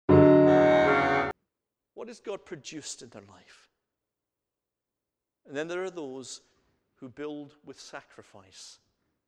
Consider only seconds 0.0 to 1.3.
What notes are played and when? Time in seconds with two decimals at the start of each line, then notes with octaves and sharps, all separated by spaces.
0.09 D3 F#3 G#3
0.46 E2
0.85 C#3